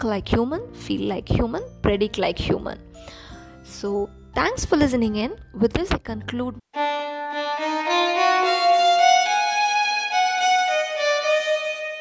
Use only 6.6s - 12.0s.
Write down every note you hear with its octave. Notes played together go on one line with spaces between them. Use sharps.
D4
D4
D#4
F4
F#4
F5
F5
F#5
G#5
F#5
F#5
D#5
D5
D#5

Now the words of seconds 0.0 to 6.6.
like human, feel like human, predict like human. So, thanks for listening in. With this, I conclude